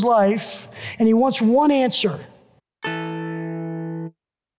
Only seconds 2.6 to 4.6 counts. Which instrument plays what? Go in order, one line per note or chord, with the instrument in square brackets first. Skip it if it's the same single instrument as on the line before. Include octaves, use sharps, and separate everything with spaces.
[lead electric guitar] E3 A4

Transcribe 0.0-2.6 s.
life, and he wants one answer.